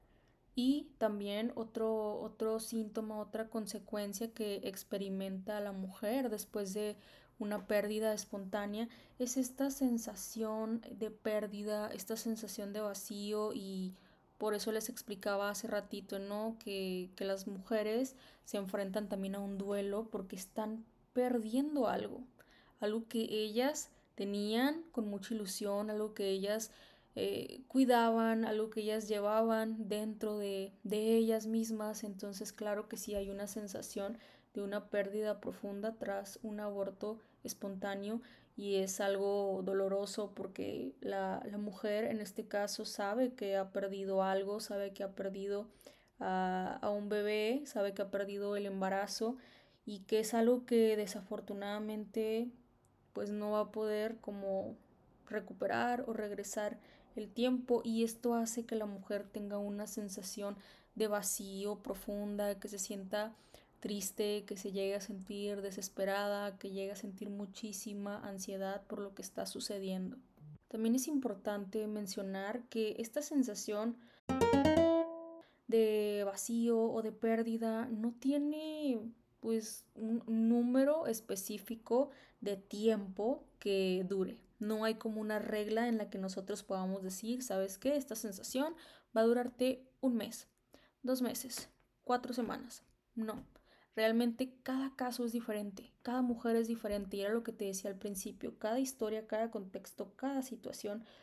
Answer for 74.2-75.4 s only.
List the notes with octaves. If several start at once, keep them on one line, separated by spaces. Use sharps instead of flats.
C4
A#4
C#4
D#4
E4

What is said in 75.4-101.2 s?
de vacío o de pérdida no tiene pues un número específico de tiempo que dure. No hay como una regla en la que nosotros podamos decir, ¿sabes qué? Esta sensación va a durarte un mes, dos meses, cuatro semanas. No. Realmente cada caso es diferente, cada mujer es diferente y era lo que te decía al principio, cada historia, cada contexto, cada situación